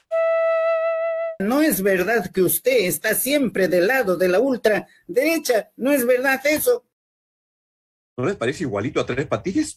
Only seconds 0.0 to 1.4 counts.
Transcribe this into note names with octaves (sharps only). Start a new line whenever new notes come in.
E5